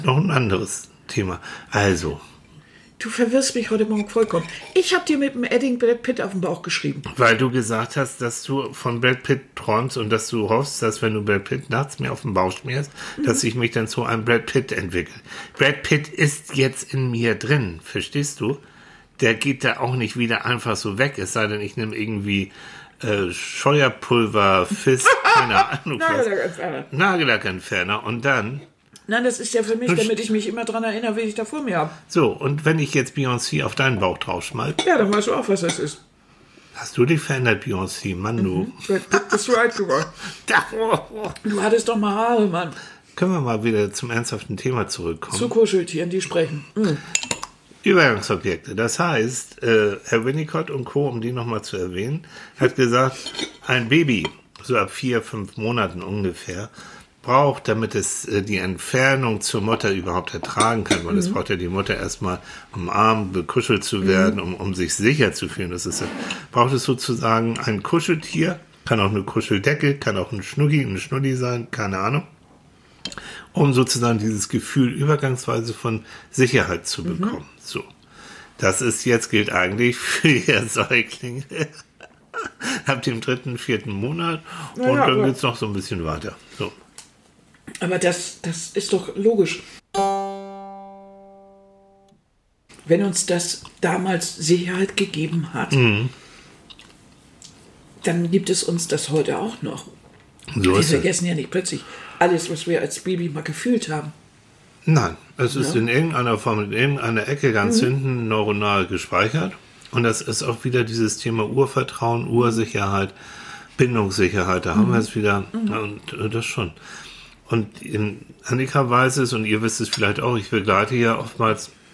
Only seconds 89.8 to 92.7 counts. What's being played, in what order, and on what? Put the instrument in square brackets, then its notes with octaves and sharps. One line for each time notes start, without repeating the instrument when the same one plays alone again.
[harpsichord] G3 G4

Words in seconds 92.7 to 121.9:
Wenn uns das damals Sicherheit gegeben hat, Mhm. dann gibt es uns das heute auch noch. So Wir vergessen ja nicht plötzlich alles, was wir als Baby mal gefühlt haben. Nein, es ist in irgendeiner Form, in irgendeiner Ecke ganz hinten neuronal gespeichert. Und das ist auch wieder dieses Thema Urvertrauen, Ursicherheit, Bindungssicherheit. Da haben wir es wieder. Und äh, das schon. Und in Annika weiß es, und ihr wisst es vielleicht auch, ich begleite ja oftmals